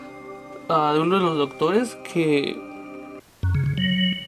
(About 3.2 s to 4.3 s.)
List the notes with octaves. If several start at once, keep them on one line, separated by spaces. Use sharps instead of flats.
F#2
C#3
C#3
F#3